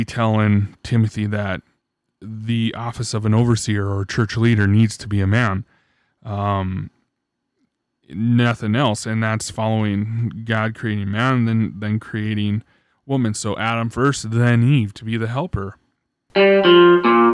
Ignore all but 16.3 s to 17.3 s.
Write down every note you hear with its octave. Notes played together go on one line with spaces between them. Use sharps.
G3
F3
A#2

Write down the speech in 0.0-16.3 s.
telling Timothy that the office of an overseer or church leader needs to be a man. Um, nothing else, and that's following God creating man, then then creating woman. So Adam first, then Eve to be the helper.